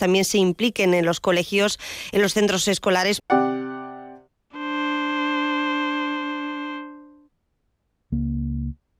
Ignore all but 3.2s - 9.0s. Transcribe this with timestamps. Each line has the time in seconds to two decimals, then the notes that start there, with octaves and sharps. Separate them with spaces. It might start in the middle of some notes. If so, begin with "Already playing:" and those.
3.30 C3 G4 D5 F#5
4.57 D4 C5
8.12 C#2 A#3